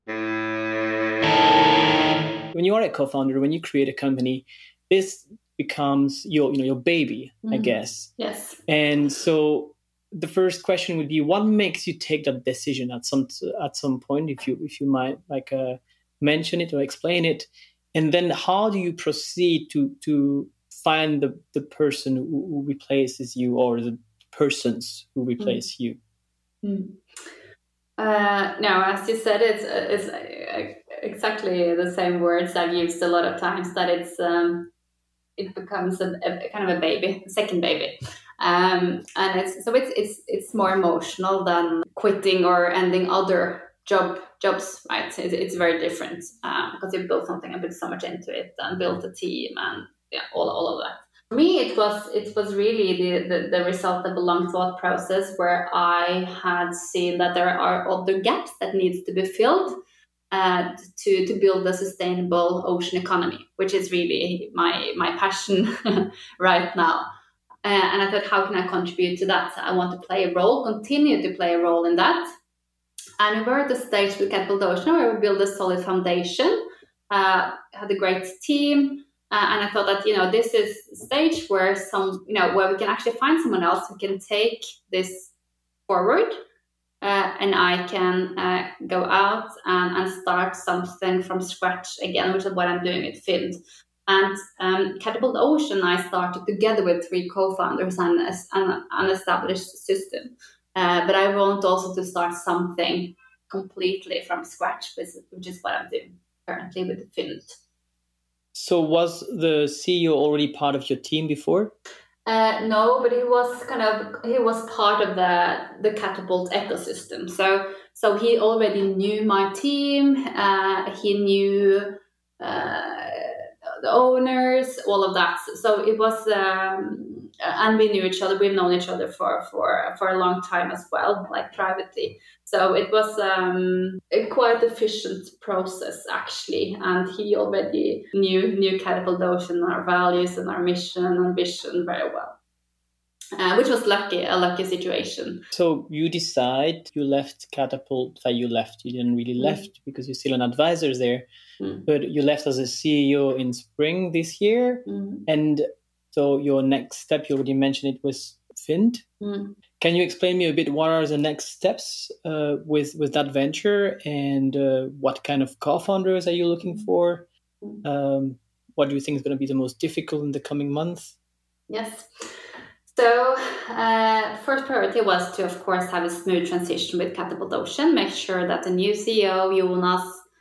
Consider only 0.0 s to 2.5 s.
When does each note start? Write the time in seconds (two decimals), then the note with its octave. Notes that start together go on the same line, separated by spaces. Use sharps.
0.08 A2
1.24 D#3 A4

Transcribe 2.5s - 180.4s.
when you are a co-founder, when you create a company, this becomes your you know your baby, mm-hmm. I guess. Yes. And so the first question would be what makes you take that decision at some at some point if you if you might like uh, mention it or explain it and then how do you proceed to to find the the person who, who replaces you or the persons who replace mm. you mm. uh, no as you said it's it's uh, exactly the same words i've used a lot of times that it's um, it becomes a, a, kind of a baby a second baby um, and it's so it's it's it's more emotional than quitting or ending other job jobs right? It's, it's very different um, because you built something and put so much into it and built a team and yeah all, all of that. For me it was it was really the, the, the result of a long thought process where i had seen that there are other gaps that needs to be filled uh, to to build a sustainable ocean economy which is really my my passion right now uh, and I thought, how can I contribute to that? I want to play a role, continue to play a role in that. And we were at the stage with Katapult Ocean where we built a solid foundation, uh, had a great team. Uh, and I thought that, you know, this is stage where some, you know, where we can actually find someone else who can take this forward. Uh, and I can uh, go out and, and start something from scratch again, which is what I'm doing at Fynd. And um, Katapult Ocean, I started together with three co-founders and an, an established system. Uh, but I want also to start something completely from scratch, which is what I'm doing currently with Fynd. So was the CEO already part of your team before? Uh, no, but he was kind of he was part of the the katapult ecosystem. So so he already knew my team. Uh, he knew uh, the owners, all of that. So it was, um, and we knew each other. We've known each other for for for a long time as well, like privately. So it was um, a quite efficient process actually, and he already knew knew Katapult Ocean, our values and our mission and vision very well. Uh, which was lucky, a lucky situation. So you decide you left Katapult. That you left. You didn't really mm. left because you're still an advisor there, mm. but you left as a CEO in spring this year. Mm. And so your next step, you already mentioned it was Fynd. Mm. Can you explain me a bit what are the next steps uh, with with that venture and uh, what kind of co-founders are you looking for? Mm. Um, what do you think is going to be the most difficult in the coming months? Yes. So, uh, first priority was to, of course, have a smooth transition with Katapult Ocean. Make sure that the new CEO Jonas